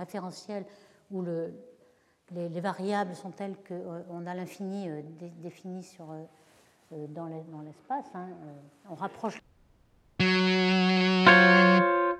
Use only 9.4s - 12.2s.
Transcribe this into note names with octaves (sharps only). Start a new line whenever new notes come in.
F#3
F4 C5 C#5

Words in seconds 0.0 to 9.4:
référentiel où le, les, variables sont telles qu'on a l'infini euh, défini sur, euh, euh, dans l'espace. Hein, on rapproche